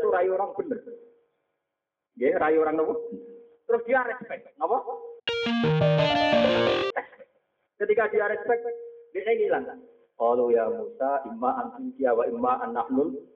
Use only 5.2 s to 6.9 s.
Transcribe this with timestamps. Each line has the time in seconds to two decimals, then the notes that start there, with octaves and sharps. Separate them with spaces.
5.29 A#4
5.46 A#3
5.63 D#3 A#4
5.81 D#3 D5
5.98 D4 D#5
6.10 F5
6.15 D4 D#5
6.33 A#3 D5
6.44 C5
6.49 F4
6.55 A#4
6.67 G4 C5